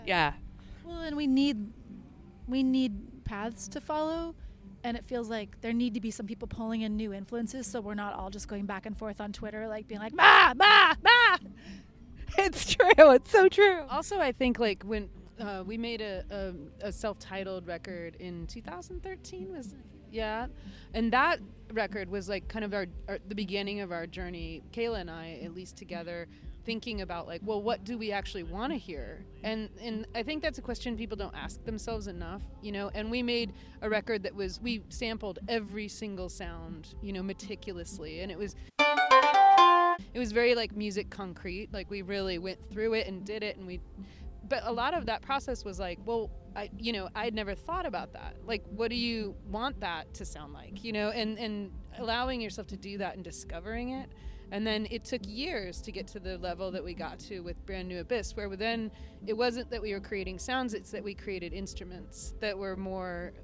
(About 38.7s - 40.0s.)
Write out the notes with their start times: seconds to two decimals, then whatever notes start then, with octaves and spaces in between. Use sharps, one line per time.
38.79 D4
38.97 F#5
39.11 C4
39.22 D4
39.34 G4
39.58 F4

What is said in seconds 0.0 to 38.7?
yeah. Well, and we need we need paths to follow, and it feels like there need to be some people pulling in new influences, so we're not all just going back and forth on Twitter, like being like, ma, ma, ma. It's true. It's so true. Also, I think like when uh, we made a, a, a, self-titled record in 2013 was yeah and that record was like kind of our, our, the beginning of our journey kayla and i at least together thinking about like well what do we actually want to hear and and i think that's a question people don't ask themselves enough you know and we made a record that was we sampled every single sound you know meticulously and it was